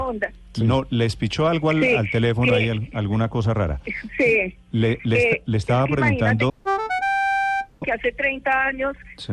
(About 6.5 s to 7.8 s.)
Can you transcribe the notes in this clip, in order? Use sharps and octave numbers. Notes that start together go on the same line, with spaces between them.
G4
A4
F#5
G5